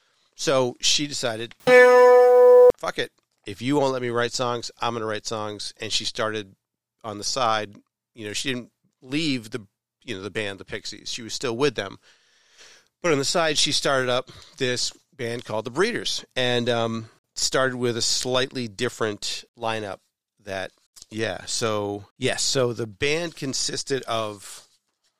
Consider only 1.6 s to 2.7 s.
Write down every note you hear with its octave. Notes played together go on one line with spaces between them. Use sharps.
B3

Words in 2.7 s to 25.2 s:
fuck it. If you won't let me write songs, I'm going to write songs. And she started on the side. You know, she didn't leave the you know the band, the Pixies. She was still with them, but on the side, she started up this band called the Breeders, and um, started with a slightly different lineup that yeah. So yes. So the band consisted of